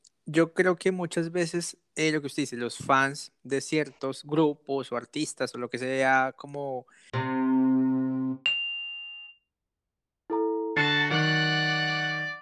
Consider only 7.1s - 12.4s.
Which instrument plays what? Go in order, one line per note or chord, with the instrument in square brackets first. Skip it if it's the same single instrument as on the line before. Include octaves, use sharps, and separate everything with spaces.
[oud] C3
[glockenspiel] F7
[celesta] E4 A4 A#5
[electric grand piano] D3 [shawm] F#4 [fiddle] A5 [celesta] A6 C7 C#7
[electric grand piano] D#3 F#3 [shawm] D5 [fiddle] F#5 F#6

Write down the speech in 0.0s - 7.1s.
yo creo que muchas veces eh, lo que usted dice, los fans de ciertos grupos o artistas o lo que sea como